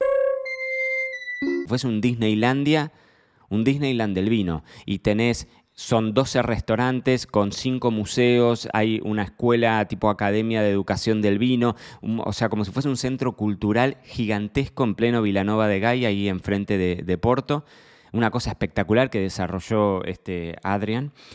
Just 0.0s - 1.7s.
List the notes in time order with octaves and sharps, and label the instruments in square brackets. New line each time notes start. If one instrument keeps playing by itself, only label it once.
[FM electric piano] C5 [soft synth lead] C#5
[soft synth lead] C7
B6
[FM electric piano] C#4 F4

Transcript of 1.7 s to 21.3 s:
fuese un Disneylandia, un Disneyland del vino. Y tenés son 12 restaurantes con 5 museos, hay una escuela tipo Academia de Educación del Vino, o sea, como si fuese un centro cultural gigantesco en pleno Vilanova de Gaia, ahí enfrente de, Porto. Una cosa espectacular que desarrolló este Adrian.